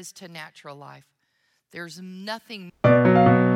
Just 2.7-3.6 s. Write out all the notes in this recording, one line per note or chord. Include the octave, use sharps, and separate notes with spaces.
B2 D5
F#3
F5
B2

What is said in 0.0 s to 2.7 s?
is to natural life. There's nothing